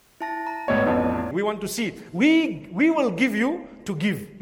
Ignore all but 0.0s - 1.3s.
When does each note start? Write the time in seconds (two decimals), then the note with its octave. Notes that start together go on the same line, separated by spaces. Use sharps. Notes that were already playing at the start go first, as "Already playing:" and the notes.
0.21 E4 A5 A#6
0.47 A#5
0.68 G#1 A2 B3 C#5 D#5
0.86 A1 F2 D#4 E4 D5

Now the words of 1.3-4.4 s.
We want to see. We, we will give you to give.